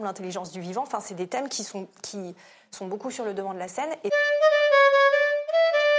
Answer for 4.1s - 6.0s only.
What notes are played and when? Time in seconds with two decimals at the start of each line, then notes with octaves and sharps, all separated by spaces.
4.11 D5
4.40 D#5
4.51 D5
4.71 C#5
4.92 C#5
5.11 D5
5.48 D#5
5.52 E5
5.73 D5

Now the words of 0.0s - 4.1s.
l'intelligence du vivant. Enfin, c'est des thèmes qui sont, qui sont beaucoup sur le devant de la scène. Et